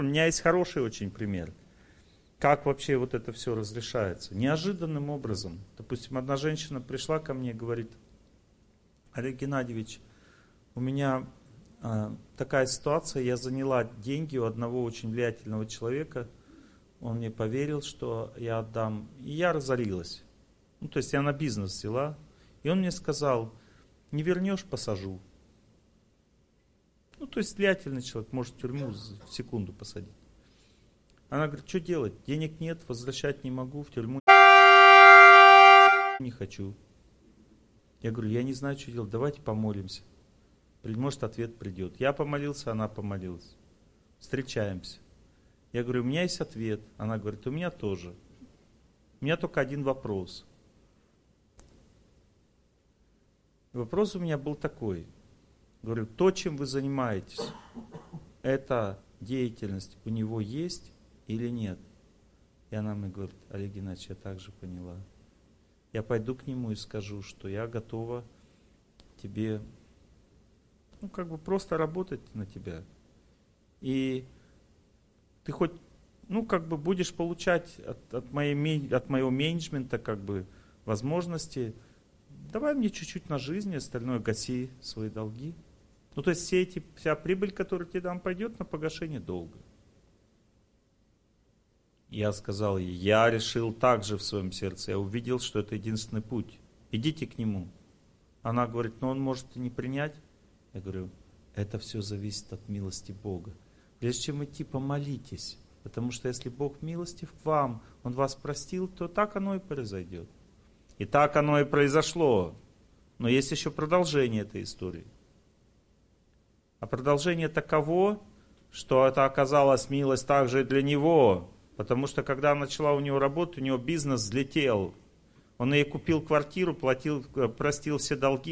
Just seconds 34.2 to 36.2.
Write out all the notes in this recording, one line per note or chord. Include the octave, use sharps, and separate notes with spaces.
G4 F5 G5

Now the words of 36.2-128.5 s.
не хочу. Я говорю, я не знаю, что делать, давайте помолимся. Может, ответ придет. Я помолился, она помолилась. Встречаемся. Я говорю, у меня есть ответ. Она говорит, у меня тоже. У меня только один вопрос. Вопрос у меня был такой. Говорю, то, чем вы занимаетесь, эта деятельность у него есть или нет? И она мне говорит, Олег Геннадьевич, я также поняла. Я пойду к нему и скажу, что я готова тебе, ну, как бы просто работать на тебя. И ты хоть, ну, как бы будешь получать от, от, моей, от моего менеджмента, как бы, возможности, давай мне чуть-чуть на жизнь, остальное гаси свои долги. Ну, то есть все эти, вся прибыль, которая тебе дам, пойдет на погашение долга. Я сказал ей, я решил так же в своем сердце, я увидел, что это единственный путь. Идите к нему. Она говорит, но он может не принять. Я говорю, это все зависит от милости Бога. Прежде чем идти, помолитесь. Потому что если Бог милостив к вам, Он вас простил, то так оно и произойдет. И так оно и произошло. Но есть еще продолжение этой истории. А продолжение таково, что это оказалась милость также и для него. Потому что когда она начала у него работать, у него бизнес взлетел. Он ей купил квартиру, платил, э, простил все долги